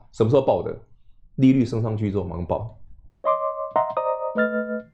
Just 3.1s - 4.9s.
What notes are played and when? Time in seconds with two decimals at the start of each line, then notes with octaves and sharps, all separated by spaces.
3.24 C#5 D#5 C6 D6
3.76 D#5 E5 F#5 A#5 C6
3.97 C5 D5 D#5 A#5 D#6
4.35 A3 B4 D#5 F6 A6